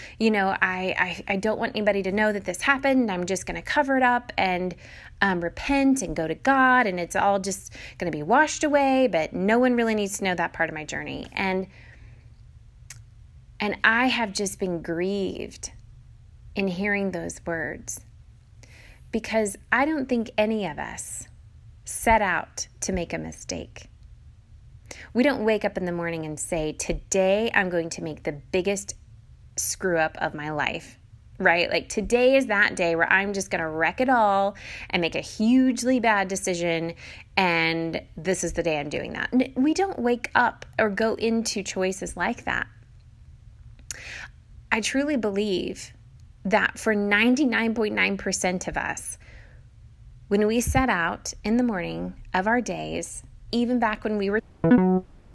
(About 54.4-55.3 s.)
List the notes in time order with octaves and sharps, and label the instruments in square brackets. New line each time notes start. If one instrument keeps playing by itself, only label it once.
[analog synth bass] E3
B3
F#3